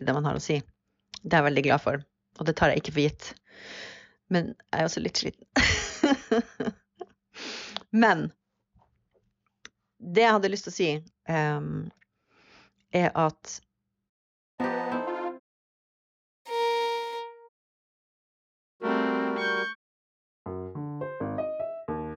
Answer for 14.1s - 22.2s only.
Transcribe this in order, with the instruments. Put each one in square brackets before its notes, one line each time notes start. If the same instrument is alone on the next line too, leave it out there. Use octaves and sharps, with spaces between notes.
[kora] F3 G4 [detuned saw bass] B3 [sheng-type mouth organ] D#5 A5 A#5
[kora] C4 E4 C5 [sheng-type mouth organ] D#4 A4
[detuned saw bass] F4
[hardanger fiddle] A#4
[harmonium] G3 F#4 A#4 [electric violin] A3 C4
[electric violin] C#6 G6
[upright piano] F#2
D3
C5
G#1
D#5
E5
D#2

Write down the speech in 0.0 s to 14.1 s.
det man har å si. Det er jeg veldig glad for, og det tar jeg ikke for gitt. Men jeg er også litt sliten. Men det jeg hadde lyst til å si, um, er at